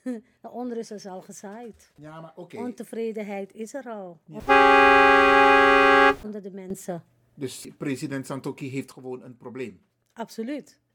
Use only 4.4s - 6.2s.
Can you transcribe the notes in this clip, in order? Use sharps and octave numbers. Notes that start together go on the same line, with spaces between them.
C#4 G4 G#4